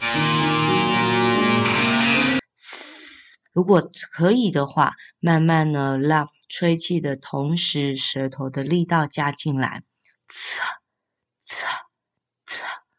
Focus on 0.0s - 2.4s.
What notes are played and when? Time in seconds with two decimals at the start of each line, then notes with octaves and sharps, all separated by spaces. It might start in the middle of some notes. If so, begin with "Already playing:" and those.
Already playing: A#2
0.14 D#3
0.41 D#3
0.68 F#3
0.94 F#3
1.34 G#3
1.74 C3 A#3
2.01 C#3
2.14 C4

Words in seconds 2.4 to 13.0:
如果可以的话，慢慢呢让吹气的同时，舌头的力道加进来。呲呲呲，